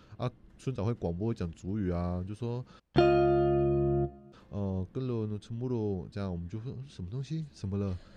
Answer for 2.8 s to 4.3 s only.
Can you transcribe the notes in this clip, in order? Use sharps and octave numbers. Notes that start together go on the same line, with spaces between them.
C#2 F4 D#5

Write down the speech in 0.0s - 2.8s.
啊。村长会广播讲主语啊，就说